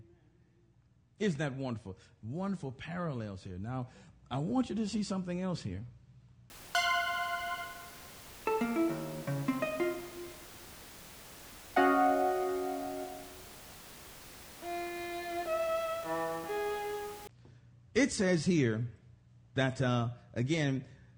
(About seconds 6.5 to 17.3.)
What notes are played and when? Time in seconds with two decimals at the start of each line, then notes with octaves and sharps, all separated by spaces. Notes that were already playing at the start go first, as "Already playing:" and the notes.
6.75 F5 C6 F#6
8.47 A4
8.61 A#3
8.76 E4
8.89 D#2
9.27 C#3
9.48 C4
9.62 D#5
9.80 F4
11.76 C#4 F#4 D#5 F5 F#5
14.64 F4
15.49 E5
16.07 E3
16.47 G#4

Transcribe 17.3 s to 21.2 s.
It says here that, uh, again,